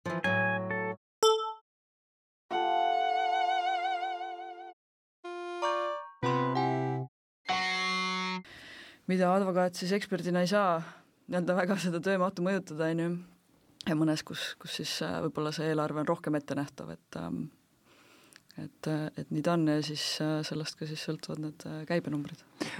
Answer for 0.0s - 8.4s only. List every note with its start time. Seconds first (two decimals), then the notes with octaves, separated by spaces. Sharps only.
0.06 E3 F3
0.24 A2 F#3 G#5
0.71 A4
1.23 A4
2.51 F4 G4 A4 F#5
5.25 F4
5.62 D5 A#5 C#6 G6
6.23 C3 B3 F4 B4 C6
6.55 E4 G4 F#5 G#5
7.49 F#3 F#5 C#6 C7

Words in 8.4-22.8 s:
mida advokaat siis eksperdina ei saa nii-öelda väga seda töömahtu mõjutada, on ju, ja mõnes, kus, kus siis äh, võib-olla see eelarve on rohkem ettenähtav, et ähm, et, et nii ta on ja siis äh, sellest ka siis sõltuvad need käibenumbrid.